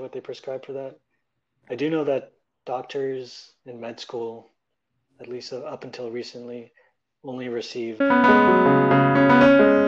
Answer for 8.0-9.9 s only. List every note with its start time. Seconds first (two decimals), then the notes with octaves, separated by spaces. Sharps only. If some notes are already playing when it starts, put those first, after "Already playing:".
Already playing: C#4
8.10 B3
8.24 B3
8.28 G#3
8.47 F#3
8.65 C#3
8.91 C#3
9.15 C#4
9.29 B3
9.41 C#4
9.59 G#3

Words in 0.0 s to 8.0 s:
what they prescribe for that. I do know that doctors in med school at least up until recently only receive